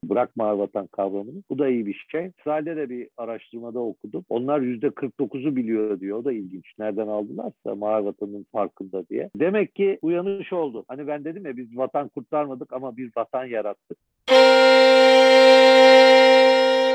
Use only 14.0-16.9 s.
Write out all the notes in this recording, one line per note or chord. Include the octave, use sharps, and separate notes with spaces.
C4 A#4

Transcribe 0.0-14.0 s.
Bırakma vatan kavramını. Bu da iyi bir şey. İsrail'de de bir araştırmada okudum. Onlar yüzde 49'u biliyor diyor. O da ilginç. Nereden aldılarsa mavi vatanın farkında diye. Demek ki uyanış oldu. Hani ben dedim ya biz vatan kurtarmadık ama bir vatan yarattık.